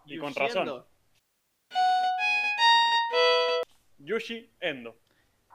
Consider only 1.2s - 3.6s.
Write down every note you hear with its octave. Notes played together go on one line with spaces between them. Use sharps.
F#5
G#5
A#5
B4 E5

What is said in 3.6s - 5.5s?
Yushi Endo.